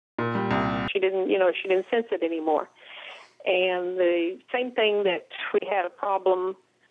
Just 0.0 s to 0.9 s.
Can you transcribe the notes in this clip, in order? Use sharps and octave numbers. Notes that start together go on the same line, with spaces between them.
A#2
G3
C2